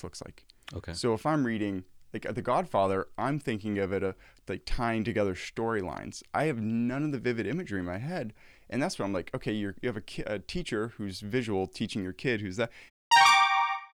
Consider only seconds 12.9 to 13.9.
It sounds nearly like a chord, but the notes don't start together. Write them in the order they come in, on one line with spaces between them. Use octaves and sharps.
A#5 G5 C#6 D6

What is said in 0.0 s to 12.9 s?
looks like. Okay. So if I'm reading like The Godfather, I'm thinking of it uh, like tying together storylines. I have none of the vivid imagery in my head, And that's what I'm like. Okay, you're, you have a, ki- a teacher who's visual teaching your kid who's that,